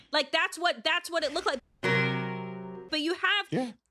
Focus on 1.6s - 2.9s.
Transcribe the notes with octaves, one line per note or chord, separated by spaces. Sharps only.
C3 F#3 A#4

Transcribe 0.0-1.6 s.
Like that's what that's what it looked like.